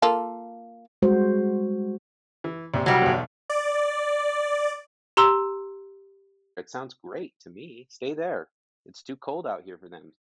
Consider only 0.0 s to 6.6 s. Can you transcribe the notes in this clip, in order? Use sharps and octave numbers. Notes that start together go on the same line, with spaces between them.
A#3 F4 A4
G3 G#3 F#4 C5
E3
A#1 C3 G4
C2 F#3 G3 F6
B1 E2
D5
G4 A#5 C6 E6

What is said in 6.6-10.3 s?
It sounds great to me. Stay there. It's too cold out here for them.